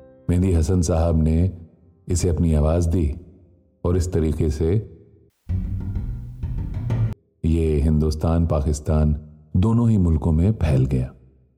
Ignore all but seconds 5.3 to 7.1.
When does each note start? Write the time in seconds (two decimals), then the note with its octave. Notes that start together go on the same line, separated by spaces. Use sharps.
5.49 F#2
5.64 G2
5.80 G2
5.95 B2
6.43 C3
6.58 D3
6.74 B2
6.90 A2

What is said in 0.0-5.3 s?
मेहंदी हसन साहब ने इसे अपनी आवाज़ दी और इस तरीके से